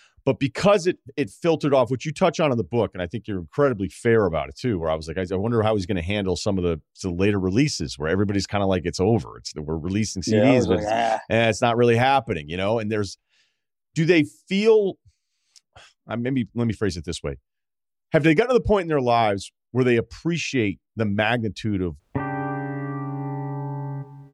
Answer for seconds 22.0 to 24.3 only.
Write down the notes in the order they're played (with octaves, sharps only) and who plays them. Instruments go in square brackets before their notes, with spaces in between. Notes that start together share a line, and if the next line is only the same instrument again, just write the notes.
[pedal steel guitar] C#3 D4 G4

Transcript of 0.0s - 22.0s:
But because it it filtered off, which you touch on in the book, and I think you're incredibly fair about it too. Where I was like, I, wonder how he's going to handle some of the, the later releases, where everybody's kind of like, it's over. It's we're releasing CDs, yeah, but like, ah. and it's not really happening, you know. And there's, do they feel? Uh, maybe let me phrase it this way: Have they gotten to the point in their lives where they appreciate the magnitude of